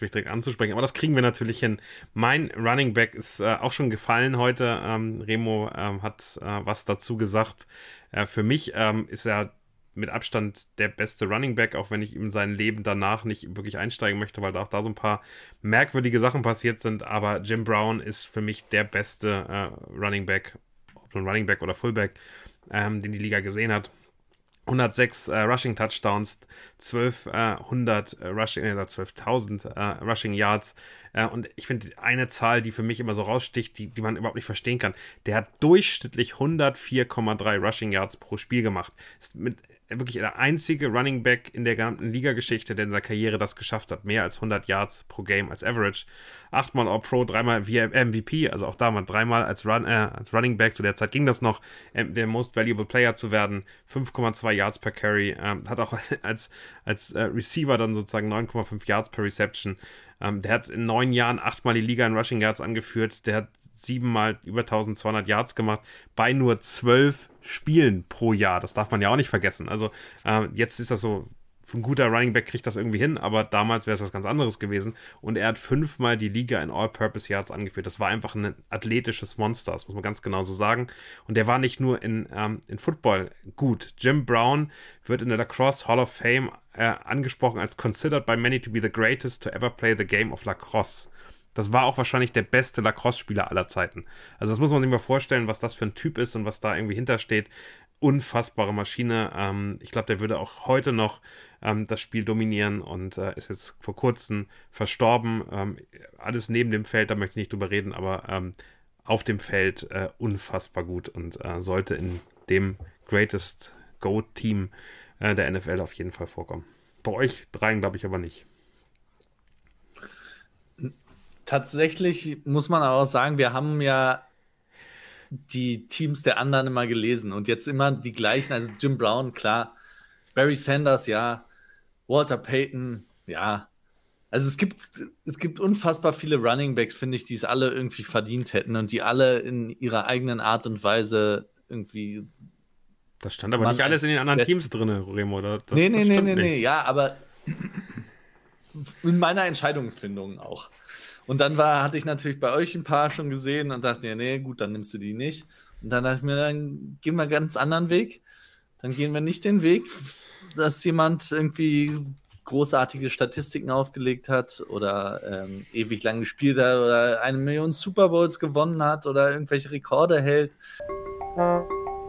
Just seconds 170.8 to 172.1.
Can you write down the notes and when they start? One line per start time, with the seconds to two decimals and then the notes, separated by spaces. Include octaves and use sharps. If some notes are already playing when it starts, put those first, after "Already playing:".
Already playing: D5
170.89 G4
171.06 G4
171.21 G5
171.37 F3 D5
171.55 G4
171.70 G4
171.87 G5